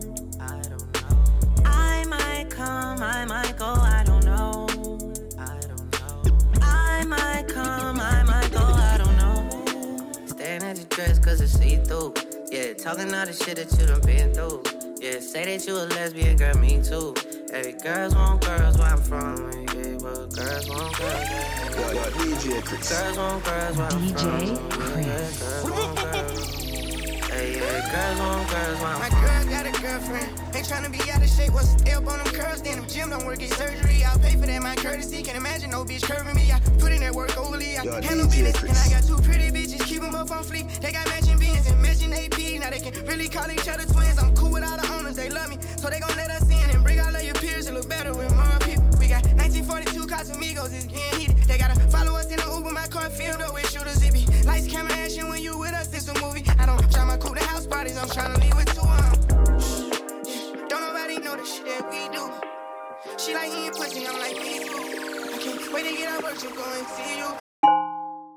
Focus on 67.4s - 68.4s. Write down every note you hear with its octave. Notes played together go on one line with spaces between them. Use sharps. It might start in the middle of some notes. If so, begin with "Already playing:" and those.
D#4 C5 G#5 C6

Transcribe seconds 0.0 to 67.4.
I don't know. I might come, I might go, I don't know. I don't know. I might come, I might go, I don't know. Staring at your dress cause it's see through. Yeah, talking all the shit that you done been through. Yeah, say that you a lesbian, girl, me too. Hey, girls want girls where I'm from. Yeah, but girls want girls. Yo, yo, DJ Chris. Girls want girls where I'm DJ from. Chris. Yeah, girls want girls. Hey, yeah, girls want girls where I'm My girl got a girlfriend. Ain't tryna be out of shape. What's the help on them curls? Then the gym don't work, get surgery. I'll pay for that, my courtesy. Can't imagine no bitch curving me. I put in that work overly. I Yo, handle business. And I got two pretty bitches. Keep them up on fleek. They got matching beans and matching AP. Now they can really call each other twins. I'm cool with all the owners. They love me. So they gon' let us in and bring all of your peers. It look better with 42 Casamigos is getting heated. They gotta follow us in the Uber, my car filled up with shooters. It be lights, camera, action when you with us. It's a movie. I don't try my cool to house parties. I'm trying to leave with two of Don't nobody know the shit that we do. She like eating pussy, I'm like me too. I can't wait to get out work You go and see you.